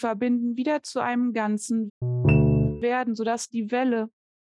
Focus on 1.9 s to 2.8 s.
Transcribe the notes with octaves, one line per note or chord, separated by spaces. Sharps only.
B2
D2 E7